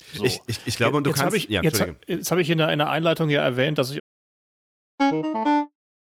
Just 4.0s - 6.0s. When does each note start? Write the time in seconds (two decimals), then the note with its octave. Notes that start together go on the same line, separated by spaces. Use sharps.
5.00 C#4
5.11 D#3
5.23 D#4
5.34 A3
5.45 D4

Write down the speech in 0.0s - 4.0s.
So. Ich, ich, ich, glaube, und du jetzt kannst. Ich, ja, jetzt jetzt habe ich in der, in der Einleitung ja erwähnt, dass ich